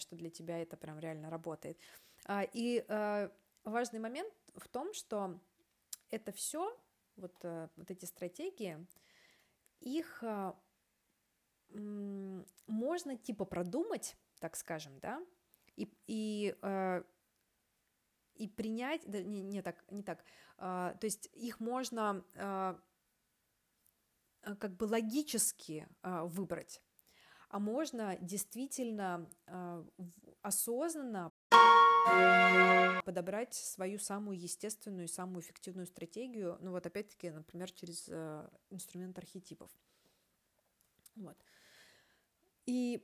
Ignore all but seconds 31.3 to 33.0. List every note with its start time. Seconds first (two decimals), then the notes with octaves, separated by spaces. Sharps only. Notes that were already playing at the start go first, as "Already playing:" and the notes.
31.52 A#4 C#6
32.06 F#3 C#5 F5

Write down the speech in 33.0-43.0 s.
подобрать свою самую естественную и самую эффективную стратегию, ну вот опять-таки, например, через э, инструмент архетипов. Вот. И